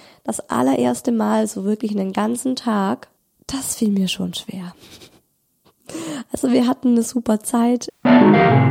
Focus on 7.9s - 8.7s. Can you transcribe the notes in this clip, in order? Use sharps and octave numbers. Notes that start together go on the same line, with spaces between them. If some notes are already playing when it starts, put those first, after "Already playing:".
B3 C#5 D5 E5 A5
G#3 D#4 F#4 G#4
F2 C#3 G4 A#4 F5
A2 C3 G#4